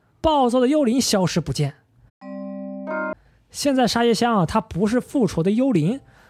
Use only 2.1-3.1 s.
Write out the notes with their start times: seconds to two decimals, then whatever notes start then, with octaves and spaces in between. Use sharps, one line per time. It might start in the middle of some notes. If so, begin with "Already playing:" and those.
2.21 G3 C4 D5
2.87 D#4 F4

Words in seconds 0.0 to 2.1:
暴躁的幽灵消失不见。